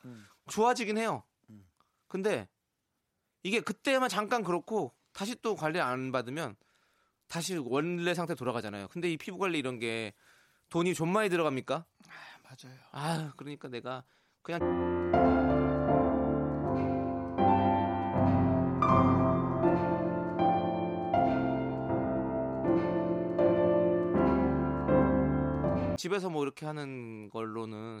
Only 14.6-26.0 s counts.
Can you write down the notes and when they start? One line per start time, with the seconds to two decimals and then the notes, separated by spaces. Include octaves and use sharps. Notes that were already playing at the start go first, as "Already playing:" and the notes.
Already playing: F2 F3 D4 F4
15.13 D2 D3 A3 C4 F5
15.50 D5
15.87 D2 D3 A3 C4 F5
16.63 G2 G3 C4 F4
17.38 G2 G3 C4 F4 G5
17.48 A5
17.59 G5
18.13 G1 F2 C3
18.82 D6
18.88 G1 F2 C3 C6
19.63 A2 F3 D4 F4 A5
20.38 A2 F3 D4 F4 G5
21.13 C2 C3 A3 F5
21.89 C2 C3 A3
22.64 A2 F3 D4
23.39 A2 F3 D4 D5
24.14 D2 D3 G3 C4
24.88 D2 D3 G3 C4 C5
25.64 G1 F2 D3 D5